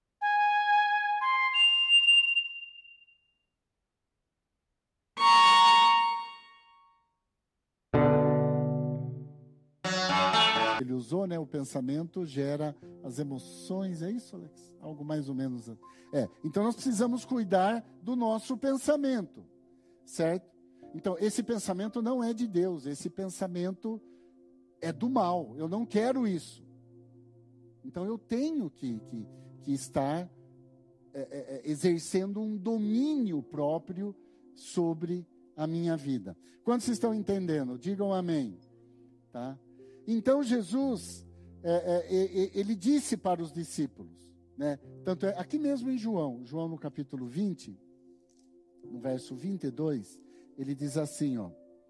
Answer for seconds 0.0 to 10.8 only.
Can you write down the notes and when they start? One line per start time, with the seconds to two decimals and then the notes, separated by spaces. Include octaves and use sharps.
0.21 G#5
1.21 C6
1.54 F7
5.18 A#5 C#6
7.94 B2 D3
9.84 F#3
10.09 F#2
10.33 A3
10.55 A2